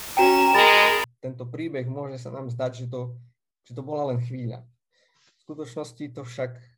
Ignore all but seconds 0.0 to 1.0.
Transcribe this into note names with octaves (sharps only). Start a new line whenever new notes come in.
C#4 F#4 G5 A#5 E7
G#3 A#4 B5 A6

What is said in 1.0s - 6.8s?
tento príbeh, môže sa nám zdať, že to, že to bola len chvíľa. V skutočnosti to však